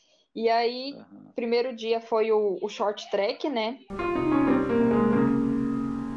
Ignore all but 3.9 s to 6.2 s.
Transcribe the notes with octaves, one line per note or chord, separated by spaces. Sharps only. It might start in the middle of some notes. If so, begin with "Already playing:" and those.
Already playing: G3
F4
C3 D#4
C#4
G3 C4
A#3
C3
G#3
C#3 A#3